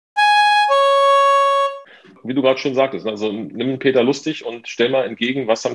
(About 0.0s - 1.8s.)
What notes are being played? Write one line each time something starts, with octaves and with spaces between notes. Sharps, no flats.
G#5
C#5